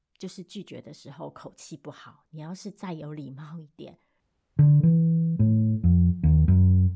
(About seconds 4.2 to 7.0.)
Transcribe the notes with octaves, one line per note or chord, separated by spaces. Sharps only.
D3
E3
A2
F2
D#2
F#2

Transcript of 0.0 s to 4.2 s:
就是拒绝的时候口气不好，你要是再有礼貌一点，